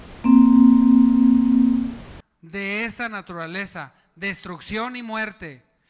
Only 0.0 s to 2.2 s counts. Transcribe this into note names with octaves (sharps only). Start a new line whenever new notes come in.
A#3 C4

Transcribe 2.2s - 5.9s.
de esa naturaleza destrucción y muerte.